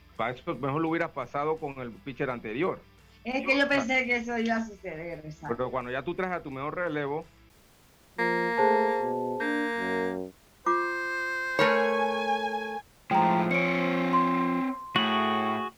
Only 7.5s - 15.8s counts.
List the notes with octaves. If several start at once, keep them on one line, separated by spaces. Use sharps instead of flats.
F3 A#3
A3 G#4 C5 A5
B2
A#3 D4 G6
F#2
F4 C5 D6
A3 A#4 B4 C#5 G#5 B5
A2 F3 G#3 G5 A#5
C4 C#5 C#7 D7
C6
A2 F#4 G#4 F#7